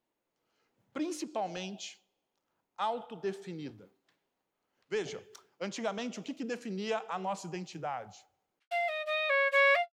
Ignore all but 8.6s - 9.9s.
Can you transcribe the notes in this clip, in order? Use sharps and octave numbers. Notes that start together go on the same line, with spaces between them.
F5
D#5
D#5
C#5
C#5
F5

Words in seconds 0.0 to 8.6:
Principalmente autodefinida. Veja, antigamente o que, que definia a nossa identidade?